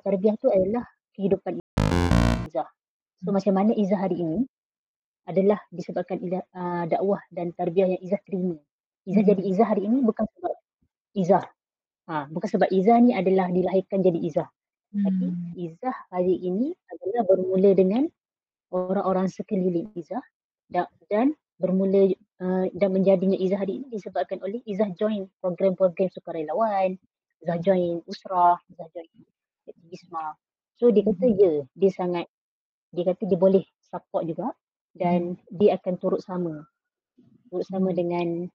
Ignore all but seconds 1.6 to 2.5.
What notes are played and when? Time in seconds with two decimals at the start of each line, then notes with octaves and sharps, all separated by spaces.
1.77 G#1
1.91 F2
2.11 A#1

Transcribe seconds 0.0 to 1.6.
tarbiyah tu adalah kehidupan